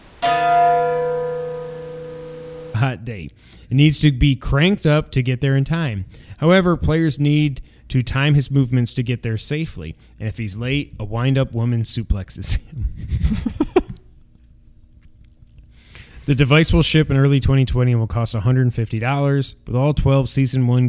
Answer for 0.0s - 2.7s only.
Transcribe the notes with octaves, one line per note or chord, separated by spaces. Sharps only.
D#3 B3 B4 F5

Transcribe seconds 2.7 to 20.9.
hot date. It needs to be cranked up to get there in time. However, players need to time his movements to get there safely, and if he's late, a wind up woman suplexes him. The device will ship in early 2020 and will cost $150, with all 12 season 1